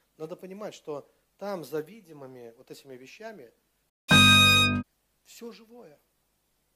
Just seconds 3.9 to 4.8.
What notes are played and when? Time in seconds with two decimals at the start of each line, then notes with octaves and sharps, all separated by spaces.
4.11 G1 D#6 G6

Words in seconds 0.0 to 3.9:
Надо понимать, что там за видимыми вот этими вещами